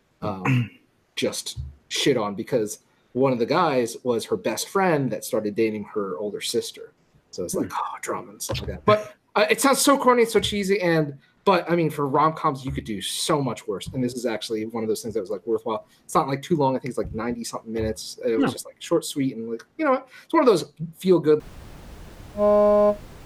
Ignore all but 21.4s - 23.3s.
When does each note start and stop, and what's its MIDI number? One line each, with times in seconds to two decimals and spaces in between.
22.36 22.89 56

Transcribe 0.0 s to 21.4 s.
um, just shit on because one of the guys was her best friend that started dating her older sister. So it's like oh drama and stuff like that. But uh, it sounds so corny, so cheesy, and but I mean for rom coms you could do so much worse. And this is actually one of those things that was like worthwhile. It's not like too long. I think it's like ninety something minutes. It was No. just like short, sweet, and like you know it's one of those feel good.